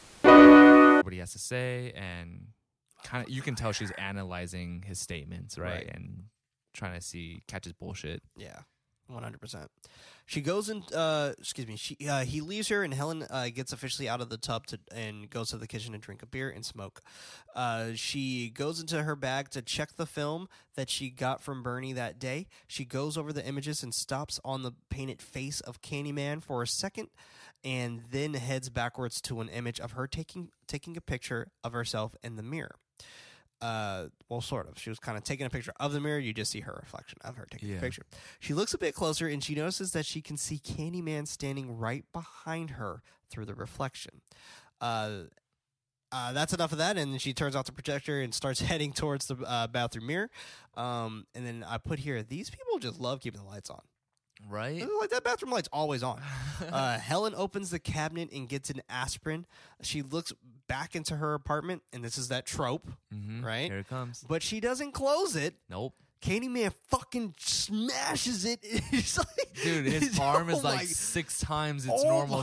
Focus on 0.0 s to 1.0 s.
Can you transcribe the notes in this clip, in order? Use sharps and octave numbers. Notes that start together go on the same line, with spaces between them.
D4 F#4 B4 D#5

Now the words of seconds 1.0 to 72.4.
what he has to say, and kind of you can tell she's analyzing his statements, right, Right. and trying to see catch his bullshit. Yeah. One hundred percent. She goes in. Uh, excuse me. She uh, he leaves her, and Helen uh, gets officially out of the tub to and goes to the kitchen to drink a beer and smoke. Uh, she goes into her bag to check the film that she got from Bernie that day. She goes over the images and stops on the painted face of Candyman for a second, and then heads backwards to an image of her taking taking a picture of herself in the mirror uh, well, sort of. She was kind of taking a picture of the mirror. You just see her reflection of her taking Yeah. the picture. She looks a bit closer and she notices that she can see Candyman standing right behind her through the reflection. Uh, uh, that's enough of that. And then she turns off the projector and starts heading towards the uh, bathroom mirror. Um, and then I put here, these people just love keeping the lights on. Right? Like that bathroom light's always on. Uh, Helen opens the cabinet and gets an aspirin. She looks back into her apartment, and this is that trope, right? Here it comes. But she doesn't close it. Nope. Candyman fucking smashes it. It's like, Dude, his arm is oh like my- six times its oh normal my